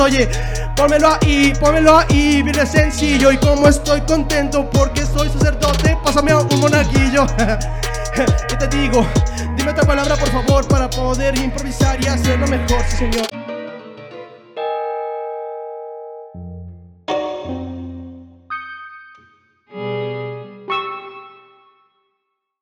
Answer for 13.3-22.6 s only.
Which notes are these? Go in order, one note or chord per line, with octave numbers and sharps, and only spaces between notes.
A#3 C#4 D4
D#4 B4 D5
D#3 B4
A3
D3
F4 B4
A#4 D#5 G5 G#5
F2
D#4 F#4 D5
F2 C4
D#6 G6 C#7
B2 G3 G#4
G4 C#6 E6